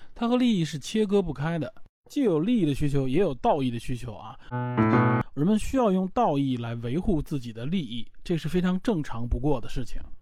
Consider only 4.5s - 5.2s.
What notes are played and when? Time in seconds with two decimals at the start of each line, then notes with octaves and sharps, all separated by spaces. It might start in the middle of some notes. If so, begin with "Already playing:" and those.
Already playing: B2
4.78 A2
4.93 B2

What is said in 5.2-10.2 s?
人们需要用道义来维护自己的利益，这是非常正常不过的事情。